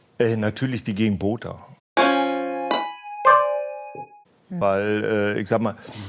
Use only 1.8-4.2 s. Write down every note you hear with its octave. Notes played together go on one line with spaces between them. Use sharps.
F3 C#4 G#5
B5
C5 D5